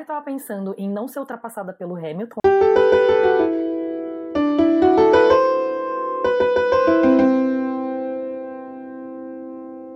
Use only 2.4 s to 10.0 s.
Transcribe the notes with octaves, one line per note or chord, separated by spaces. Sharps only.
G4
A4
B4
B4
A4
F#4
E4
D4
E4
F#4
A4
B4
C5
B4
B4
B4
C5
E4
C4
C4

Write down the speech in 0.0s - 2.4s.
tava pensando em não ser ultrapassada pelo Hamilton,